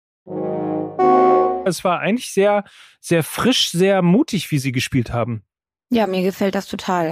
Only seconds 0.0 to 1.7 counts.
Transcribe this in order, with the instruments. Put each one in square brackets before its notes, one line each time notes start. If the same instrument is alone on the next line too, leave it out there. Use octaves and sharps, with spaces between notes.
[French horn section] G#2 D#3 F#3
[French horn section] D#2 C4 [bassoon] F#4